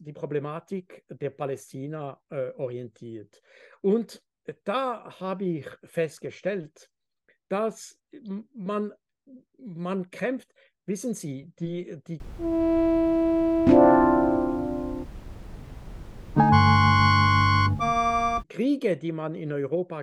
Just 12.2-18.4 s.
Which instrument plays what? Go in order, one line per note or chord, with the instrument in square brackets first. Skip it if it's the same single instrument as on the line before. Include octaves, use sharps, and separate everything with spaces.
[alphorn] E4
[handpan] C4 D4 F4
[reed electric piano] D3 A3 G#5 [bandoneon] D#4
[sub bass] G2 [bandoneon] C6 C#6 F#6
[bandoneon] A#3 D6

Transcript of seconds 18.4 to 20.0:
Kriege, die man in Europa